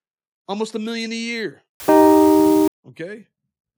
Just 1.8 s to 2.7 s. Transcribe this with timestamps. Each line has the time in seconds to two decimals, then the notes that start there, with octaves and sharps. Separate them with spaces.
1.88 D#4 G4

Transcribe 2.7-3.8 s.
Okay.